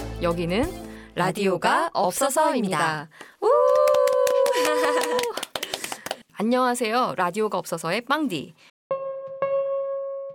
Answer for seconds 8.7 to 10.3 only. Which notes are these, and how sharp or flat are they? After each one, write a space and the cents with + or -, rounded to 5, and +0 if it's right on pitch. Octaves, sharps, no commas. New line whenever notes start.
C#5 -45
C#5 -20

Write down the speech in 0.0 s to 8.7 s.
여기는 라디오가 없어서입니다. 우! 안녕하세요. 라디오가 없어서의 빵디.